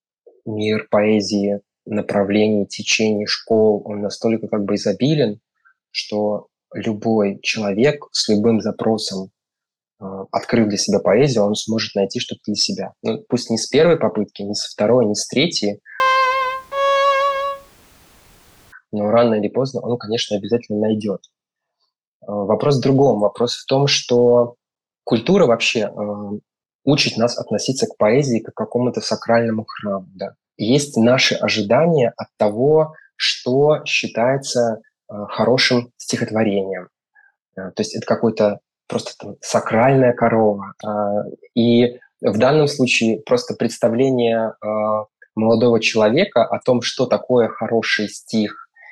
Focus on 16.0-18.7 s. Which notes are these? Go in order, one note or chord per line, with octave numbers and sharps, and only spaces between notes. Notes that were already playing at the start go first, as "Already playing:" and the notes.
Already playing: C5
C#5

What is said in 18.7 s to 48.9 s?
но рано или поздно он, конечно, обязательно найдет. Э, вопрос в другом. Вопрос в том, что культура вообще э, учит нас относиться к поэзии как к какому-то сакральному храму. Да. Есть наши ожидания от того, что считается э, хорошим стихотворением. Э, то есть это какой-то просто там, сакральная корова. Э, и в данном случае просто представление молодого человека о том, что такое хороший стих,